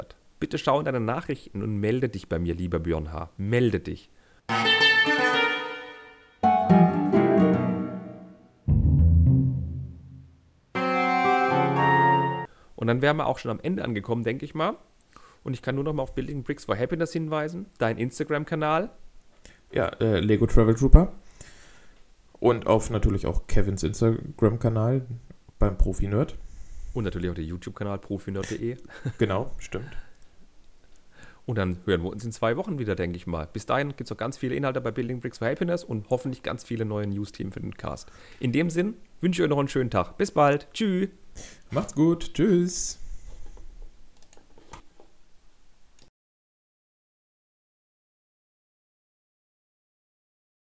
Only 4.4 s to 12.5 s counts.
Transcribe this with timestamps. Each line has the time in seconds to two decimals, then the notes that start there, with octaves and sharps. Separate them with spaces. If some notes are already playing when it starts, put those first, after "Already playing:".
4.49 A2
4.65 A4
4.80 A4
5.06 D4
5.18 B3
5.33 A#4
6.43 A3 F#5 G#5
6.69 E3 F3 G3 D#5 G#5
6.89 C#4 D4
7.12 C3 G#3 A3 E4 F4 G4
7.37 F#3 D#4 A#4
7.53 B2
8.68 G1 D2 G#2
8.84 D#2 G#2 C#3
8.99 E2
9.26 C3 F#3
10.75 F#3 C4
10.94 F#5
11.24 G4
11.50 C#3 F3 F#5
11.76 F2 C#5 A#5